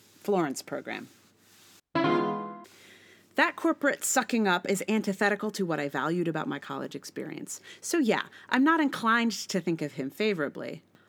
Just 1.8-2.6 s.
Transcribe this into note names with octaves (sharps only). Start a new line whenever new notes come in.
E4
E3 G#3 B3 D#4 F4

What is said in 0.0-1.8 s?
Florence program.